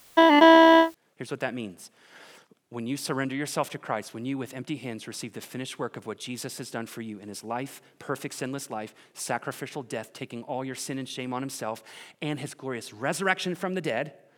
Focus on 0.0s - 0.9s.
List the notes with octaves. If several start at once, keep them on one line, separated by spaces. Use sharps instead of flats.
E4
D4
E4